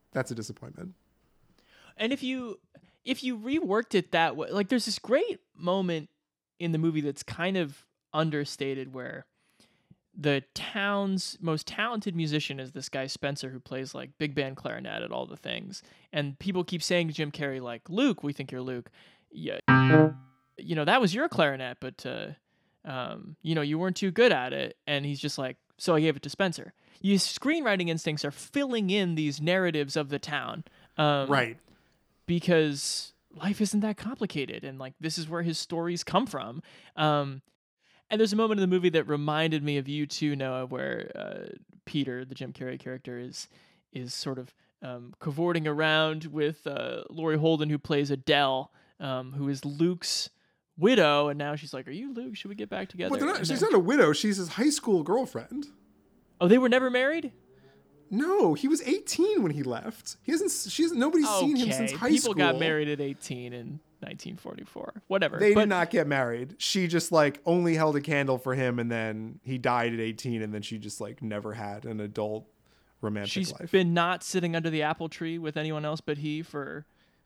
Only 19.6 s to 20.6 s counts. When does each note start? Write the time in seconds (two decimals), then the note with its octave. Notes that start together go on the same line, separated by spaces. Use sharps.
19.68 C3
19.90 D#3